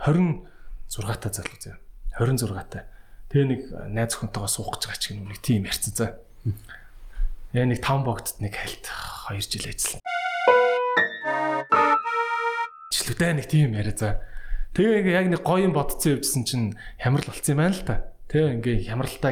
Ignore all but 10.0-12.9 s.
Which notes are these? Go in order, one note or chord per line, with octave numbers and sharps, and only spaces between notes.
F5 F#5
B4
A6 A#6
C#3 D#4
D4 A4 A#4 D#6 E6
A#4